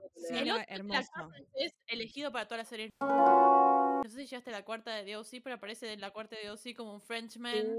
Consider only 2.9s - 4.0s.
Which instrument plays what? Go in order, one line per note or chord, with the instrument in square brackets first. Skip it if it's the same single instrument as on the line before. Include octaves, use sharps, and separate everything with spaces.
[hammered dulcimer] C#4
B4
F4
F#4